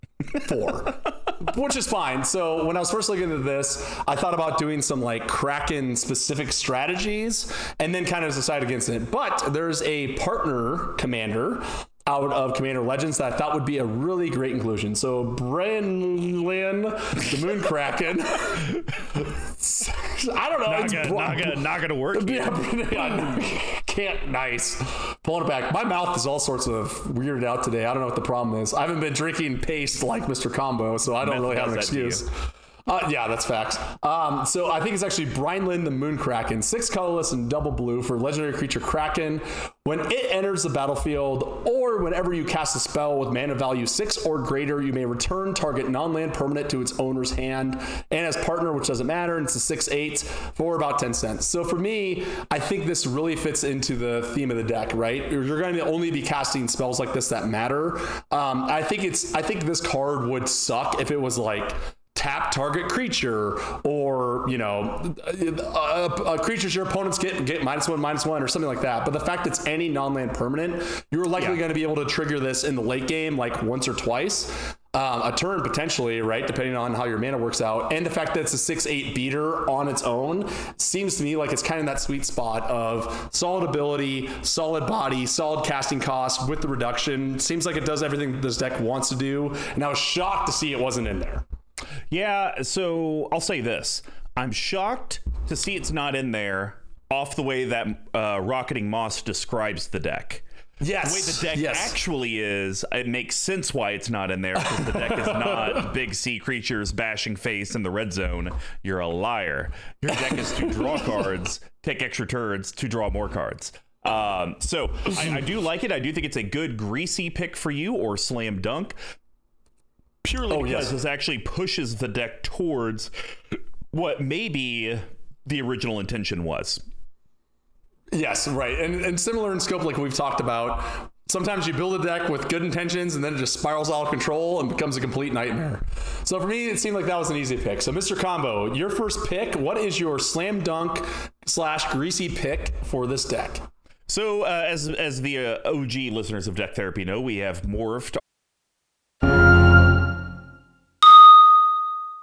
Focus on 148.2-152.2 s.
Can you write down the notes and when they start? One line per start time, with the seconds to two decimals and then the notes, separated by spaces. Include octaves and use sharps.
149.23 F1 F2 C#3 F6
151.03 D#6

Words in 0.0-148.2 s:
four, which is fine. So when I was first looking into this, I thought about doing some like Kraken specific strategies and then kind of decided against it. But there's a partner commander out of Commander Legends that I thought would be a really great inclusion. So Brenlin, the Moon Kraken. I don't know. Not it's gonna, not, gonna, not gonna work. yeah, can't nice. Pulling it back. My mouth is all sorts of weirded out today. I don't know what the problem is. I haven't been drinking paste like Mr. Combo, so I don't Meth really have an excuse. Uh, yeah, that's facts. Um, so I think it's actually Brinelin the Moon Kraken, six colorless and double blue for legendary creature Kraken. When it enters the battlefield, or whenever you cast a spell with mana value six or greater, you may return target non-land permanent to its owner's hand. And as partner, which doesn't matter, and it's a six eight for about ten cents. So for me, I think this really fits into the theme of the deck. Right, you're going to only be casting spells like this that matter. Um, I think it's. I think this card would suck if it was like tap target creature or you know a, a creatures your opponents get get minus one minus one or something like that. But the fact it's any non-land permanent you're likely Yeah. going to be able to trigger this in the late game like once or twice um, a turn potentially right depending on how your mana works out. And the fact that it's a 6-8 beater on its own seems to me like it's kind of that sweet spot of solid ability solid body solid casting cost with the reduction. Seems like it does everything this deck wants to do. And i was shocked to see it wasn't in there Yeah, so I'll say this. I'm shocked to see it's not in there off the way that uh, Rocketing Moss describes the deck. Yes. The way the deck yes. actually is, it makes sense why it's not in there because the deck is not big sea creatures bashing face in the red zone. You're a liar. Your deck is to draw cards, take extra turns to draw more cards. Um, so I, I do like it. I do think it's a good greasy pick for you or slam dunk purely Oh, because this actually pushes the deck towards what maybe the original intention was. Yes, right. And, and similar in scope, like we've talked about. Sometimes you build a deck with good intentions and then it just spirals out of control and becomes a complete nightmare. So for me, it seemed like that was an easy pick. So, Mr. Combo, your first pick, what is your slam dunk slash greasy pick for this deck? So, uh, as as the uh, OG listeners of Deck Therapy know, we have morphed